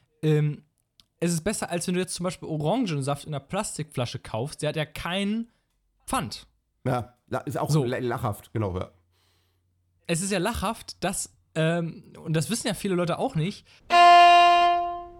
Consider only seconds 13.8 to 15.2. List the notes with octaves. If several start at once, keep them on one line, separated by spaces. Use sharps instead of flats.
F4